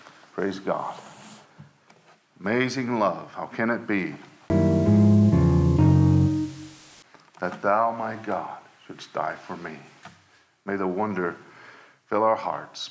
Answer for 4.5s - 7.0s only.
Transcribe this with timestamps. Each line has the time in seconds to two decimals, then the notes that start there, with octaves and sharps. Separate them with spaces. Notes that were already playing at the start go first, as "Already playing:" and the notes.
Already playing: F#2 D#3 G3 A#3 E4
4.86 G#2 F3 G#3
5.32 E2 C#3 F3
5.78 F#2 C#3 D#4